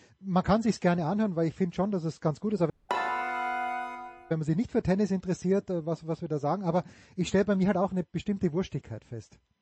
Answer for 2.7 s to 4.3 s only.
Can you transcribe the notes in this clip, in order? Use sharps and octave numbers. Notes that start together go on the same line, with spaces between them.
B3 F4 A4 F5 F#5 B5 D#6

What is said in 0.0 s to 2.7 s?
man kann sich's gerne anhören, weil ich finde schon, dass es ganz gut ist, aber